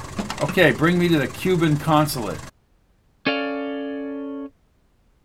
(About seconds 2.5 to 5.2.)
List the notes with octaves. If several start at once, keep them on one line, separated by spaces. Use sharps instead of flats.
C#4 A4 D5 F5